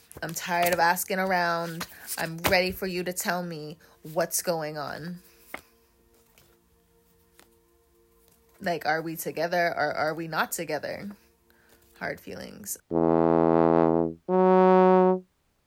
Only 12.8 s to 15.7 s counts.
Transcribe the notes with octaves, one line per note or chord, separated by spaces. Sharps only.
E2
F#3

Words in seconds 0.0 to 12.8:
I'm tired of asking around. I'm ready for you to tell me what's going on. Like, are we together or are we not together? Hard feelings.